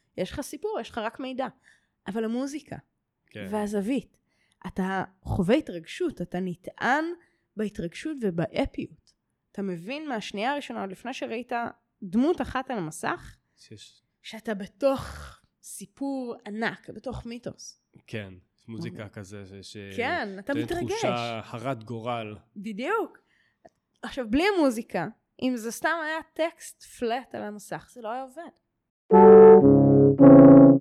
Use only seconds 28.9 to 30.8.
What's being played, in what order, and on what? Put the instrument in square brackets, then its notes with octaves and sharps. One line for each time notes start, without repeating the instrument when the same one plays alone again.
[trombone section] G3 F#4 A4
C#2 G#2 C#3
C#3 E3 C4 C#4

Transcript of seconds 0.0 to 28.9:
יש לך סיפור, יש לך רק מידע. אבל המוזיקה, כן. והזווית. אתה חווה התרגשות, אתה נטען בהתרגשות ובאפיות. אתה מבין מהשנייה הראשונה, עוד לפני שראית דמות אחת על המסך, שיש- שאתה בתוך סיפור ענק, בתוך מיתוס. כן. מוזיקה כזה ש... ש- כן, אתה מתרגש. תחושה הרת גורל. בדיוק. עכשיו, בלי המוזיקה, אם זה סתם היה טקסט פלט על המסך, זה לא היה עובד.